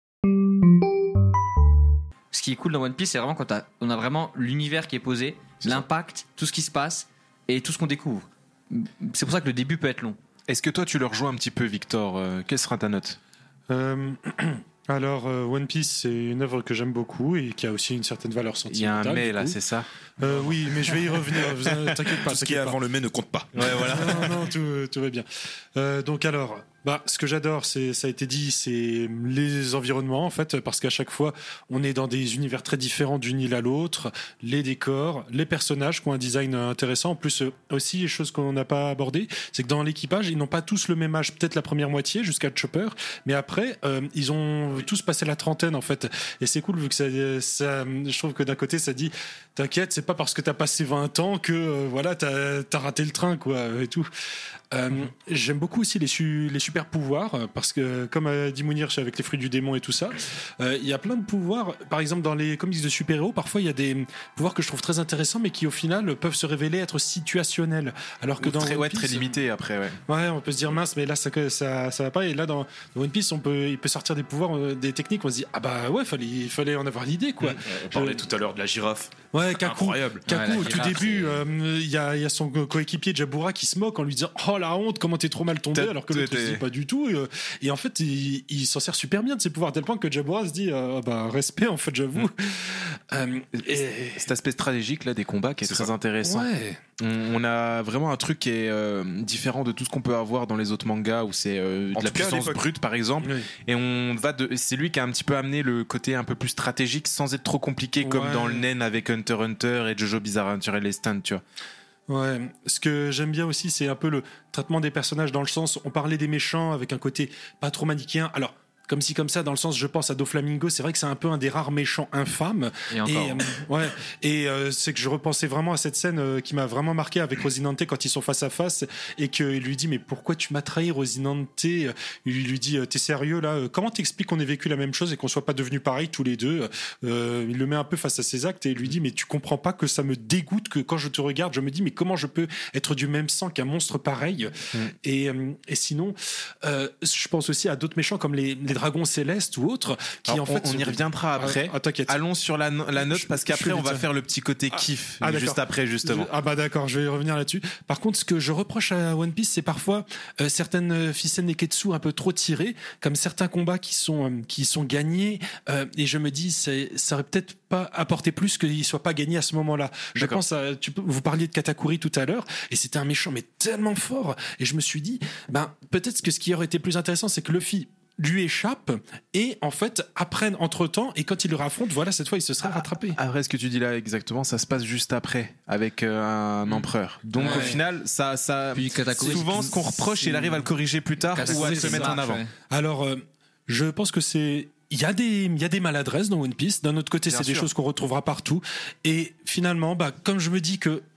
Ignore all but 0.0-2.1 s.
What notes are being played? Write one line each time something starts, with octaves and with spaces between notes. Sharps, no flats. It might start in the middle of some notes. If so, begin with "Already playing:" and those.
G3
F3
G4
G2
B5
D2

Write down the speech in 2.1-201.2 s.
ce qui est cool dans One Piece, c'est vraiment quand on a vraiment l'univers qui est posé, l'impact, tout ce qui se passe et tout ce qu'on découvre. C'est pour ça que le début peut être long. Est-ce que toi, tu le rejoins un petit peu, Victor Euh, Quelle sera ta note Euh, alors, euh, One Piece, c'est une œuvre que j'aime beaucoup et qui a aussi une certaine valeur Il y a sentimentale. un mais là, c'est ça Euh, oui, mais je vais y revenir. T'inquiète pas. Tout ce qui est avant le mai ne compte pas. Ouais, voilà. non, non, tout, tout va bien. Euh, donc alors, bah, ce que j'adore, c'est, ça a été dit, c'est les environnements en fait, parce qu'à chaque fois, on est dans des univers très différents d'une île à l'autre, les décors, les personnages qui ont un design intéressant. En plus, euh, aussi, les choses qu'on n'a pas abordées, c'est que dans l'équipage, ils n'ont pas tous le même âge. Peut-être la première moitié jusqu'à Chopper, mais après, euh, ils ont tous passé la trentaine en fait. Et c'est cool vu que ça, ça je trouve que d'un côté, ça dit, t'inquiète, c'est pas parce que t'as passé 20 ans que euh, voilà, t'as as raté le train quoi et tout. J'aime beaucoup aussi les, su- les super pouvoirs euh, parce que comme a dit Mounir avec les fruits du démon et tout ça, euh, il y a plein de pouvoirs. Par exemple, dans les comics de super-héros, parfois il y a des pouvoirs que je trouve très intéressants, mais qui au final peuvent se révéler être situationnels. Alors que Ou dans très, One ouais, Piece, très limité après, ouais. Ouais, on peut se dire mince, mais là ça ça, ça va pas. Et là dans, dans One Piece, on peut, il peut sortir des pouvoirs, euh, des techniques. On se dit ah bah ouais, fallait, il fallait en avoir l'idée quoi. On parlait tout à l'heure de la girafe. Ouais, Kaku. Incroyable. Kaku, Ouais, au tout début, euh, il y, a, il y a son co- coéquipier Jabura qui se moque en lui disant Oh la honte, comment t'es trop mal tombé, alors que dit pas du tout. Et, euh, et en fait, il, il s'en sert super bien de ses pouvoirs, à tel point que Jabura se dit euh, Ah Bah, respect, en fait, j'avoue. Euh, et- Cet aspect stratégique là des combats qui est, C'est très ça. intéressant. Ouais. On, on a vraiment un truc qui est euh, différent de tout ce qu'on peut avoir dans les autres mangas où c'est euh, de la puissance brute par exemple. Oui. Et on va de, c'est lui qui a un petit peu amené le côté un peu plus stratégique sans être trop compliqué comme dans le Nen avec Hunter Hunter et Jojo Bizarre Adventure et tu vois. Ouais, ce que j'aime bien aussi, c'est un peu le traitement des personnages dans le sens, on parlait des méchants avec un côté pas trop manichéen. Alors, comme si comme ça, dans le sens, je pense à Doflamingo, c'est vrai que c'est un peu un des rares méchants infâmes. Et encore. euh, ouais, et euh, c'est que je repensais vraiment à cette scène euh, qui m'a vraiment marqué avec Rosinante quand ils sont face à face et qu'il lui dit mais pourquoi tu m'as trahi Rosinante? Il lui dit euh, t'es sérieux là? Euh, Comment t'expliques qu'on ait vécu la même chose et qu'on soit pas devenus pareils tous les deux? Euh, Il le met un peu face à ses actes et il lui dit mais tu comprends pas que ça me dégoûte que quand je te regarde je me dis mais comment je peux être du même sang qu'un monstre pareil? Et, euh, et sinon euh, je pense aussi à d'autres méchants comme les, les dragons célestes ou autres qui Alors, en fait on, on y reviendra après. Ah, t'inquiète. Allons sur la, no- la note Je- parce qu'après on va faire le petit côté kiff ah, juste après justement. Je- ah bah d'accord, je vais y revenir là-dessus. Par contre, ce que je reproche à One Piece, c'est parfois euh, certaines euh, ficelles Neketsu un peu trop tirées, comme certains combats qui sont euh, qui sont gagnés. euh, et je me dis, ça aurait peut-être pas apporté plus qu'il soit pas gagné à ce moment-là. Je pense à, tu vous parliez de Katakuri tout à l'heure, et c'était un méchant mais tellement fort. Et je me suis dit, ben peut-être que ce qui aurait été plus intéressant, c'est que Luffy lui échappe et en fait apprenne entre temps et quand il le raffronte voilà cette fois il se serait rattrapé Après, ce que tu dis là exactement, ça se passe juste après avec euh, un empereur. Donc Ouais. au final, ça, ça, Puis souvent ce qu'on reproche, il arrive à le corriger plus tard ou à se mettre ça, en avant. ouais. Alors, euh, je pense que c'est. Il y, a des, il y a des maladresses dans One Piece. D'un autre côté, c'est des choses qu'on retrouvera partout. Et finalement, bah, comme je me dis que